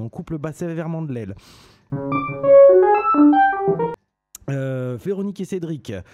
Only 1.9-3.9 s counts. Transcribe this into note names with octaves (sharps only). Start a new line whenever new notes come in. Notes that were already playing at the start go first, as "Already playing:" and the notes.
C#3
D6
C#3
C#5
F#4
G#4
E6
D4
G5
G4
E3
A#4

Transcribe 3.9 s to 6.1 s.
Euh, Véronique et Cédric,